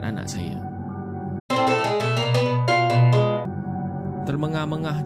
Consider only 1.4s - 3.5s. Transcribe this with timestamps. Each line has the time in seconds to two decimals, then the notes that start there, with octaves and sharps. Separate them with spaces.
1.50 C4 C5
1.56 A2
1.67 A3 A4
1.78 F3
1.84 G#3 G#4
2.00 B2 A3 A4
2.17 A#3 A#4
2.22 B2
2.34 B3 B4
2.46 B2
2.68 B2 F4 F5
2.90 B2
3.13 G#3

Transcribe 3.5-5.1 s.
Termengah-mengah